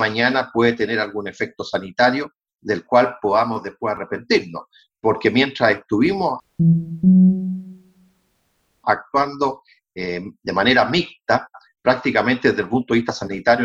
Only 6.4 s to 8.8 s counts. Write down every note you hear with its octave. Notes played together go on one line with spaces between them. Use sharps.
E3
F#3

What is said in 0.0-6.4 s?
de mañana puede tener algún efecto sanitario del cual podamos después arrepentirnos, porque mientras estuvimos